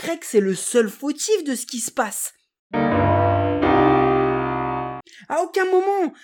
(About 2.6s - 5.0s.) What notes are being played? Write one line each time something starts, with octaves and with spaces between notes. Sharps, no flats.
D3 G3 A#3 D#4
C#2 G2
C2 D#4 F4 G4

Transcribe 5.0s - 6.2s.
À aucun moment.